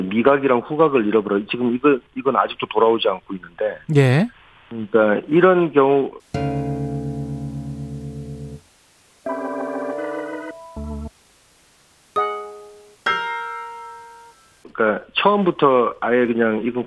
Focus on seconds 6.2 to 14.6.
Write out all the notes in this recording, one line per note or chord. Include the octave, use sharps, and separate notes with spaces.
D2 C#3 D#4 F5
D3 C4 C#4 G4 A#4 D5 E5 B5
D#4 B4
D2 A3
G#4 D#5 F#5 D#6
A#4 E6 G6 C7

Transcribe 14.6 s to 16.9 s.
그러니까 처음부터 아예 그냥 이건